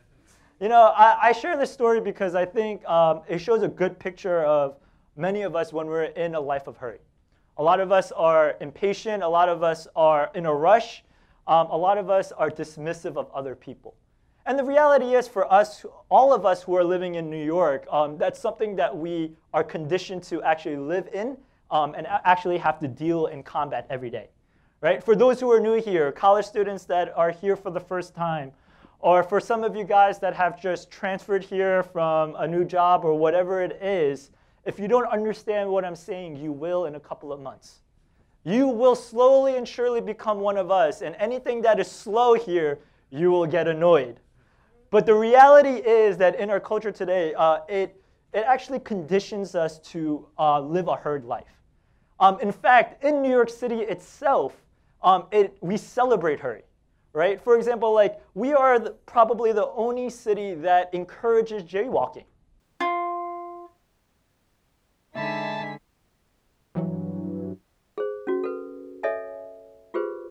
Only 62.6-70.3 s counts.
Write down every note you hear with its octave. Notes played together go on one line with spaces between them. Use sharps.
F4
D3 G#3 D#4 E5 G#5 A5 B5 B6
G2 E3 F#3
G#4 C5
C#4 F#4
A4 B4
A4 C#5 D#5 E5 G#5
F4 G4 G#4 B4 C5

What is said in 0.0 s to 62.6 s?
You know, I, I share this story because I think um, it shows a good picture of many of us when we're in a life of hurry. A lot of us are impatient, a lot of us are in a rush, um, a lot of us are dismissive of other people. And the reality is, for us, all of us who are living in New York, um, that's something that we are conditioned to actually live in um, and actually have to deal and combat every day. Right? For those who are new here, college students that are here for the first time, or for some of you guys that have just transferred here from a new job or whatever it is, if you don't understand what I'm saying, you will in a couple of months. You will slowly and surely become one of us, and anything that is slow here, you will get annoyed. But the reality is that in our culture today, uh, it, it actually conditions us to uh, live a herd life. Um, in fact, in New York City itself, um, it, we celebrate hurry, right? For example, like we are the, probably the only city that encourages jaywalking.